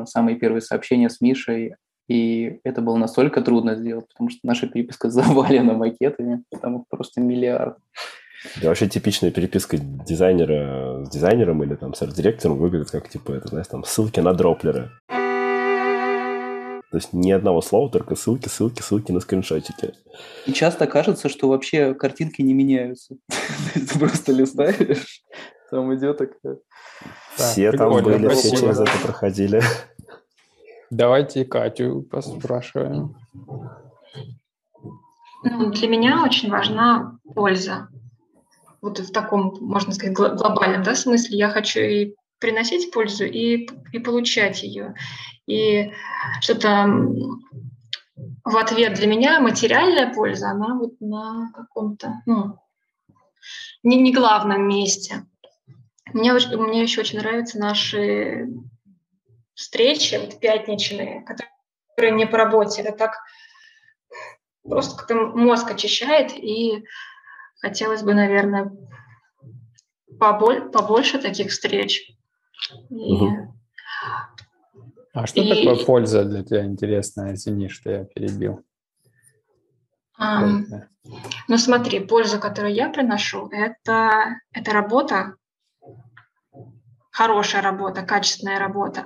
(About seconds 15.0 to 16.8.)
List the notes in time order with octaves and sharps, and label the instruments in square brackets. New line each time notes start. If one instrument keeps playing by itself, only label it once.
[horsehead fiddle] B3 G4